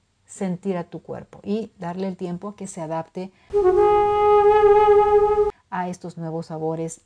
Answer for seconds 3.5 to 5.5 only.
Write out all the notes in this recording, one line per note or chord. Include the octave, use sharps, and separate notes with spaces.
G#4
F#4
G#4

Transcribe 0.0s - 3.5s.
sentir a tu cuerpo y darle el tiempo que se adapte